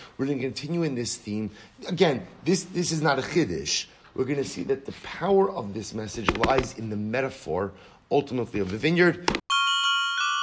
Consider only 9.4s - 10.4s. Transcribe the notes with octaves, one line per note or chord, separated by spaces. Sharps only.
C#6 F6 G7
F#7
C#6 F6 F#7
D6 F#6